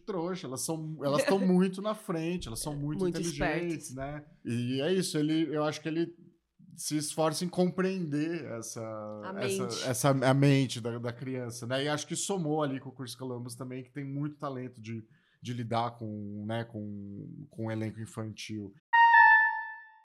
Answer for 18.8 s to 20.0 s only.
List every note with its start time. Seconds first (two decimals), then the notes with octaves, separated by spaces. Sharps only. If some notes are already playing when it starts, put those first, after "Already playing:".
18.93 A#5
19.14 A5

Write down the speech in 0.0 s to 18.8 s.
trouxa, elas são, elas estão muito na frente, elas são muito, muito inteligentes, espertos. né? E é isso, ele, eu acho que ele se esforça em compreender essa a essa, mente, essa, a mente da, da criança, né? E acho que somou ali com o Chris Columbus também, que tem muito talento de de lidar com, né, com, com um elenco infantil.